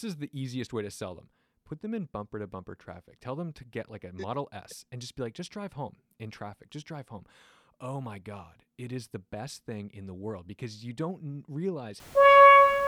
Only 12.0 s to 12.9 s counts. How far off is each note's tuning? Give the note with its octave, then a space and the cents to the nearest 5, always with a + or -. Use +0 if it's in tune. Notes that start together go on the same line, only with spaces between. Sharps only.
C#5 +15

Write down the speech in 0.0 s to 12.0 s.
is the easiest way to sell them. Put them in bumper to bumper traffic. Tell them to get like a Model S and just be like, just drive home in traffic. Just drive home. Oh my God, it is the best thing in the world because you don't realize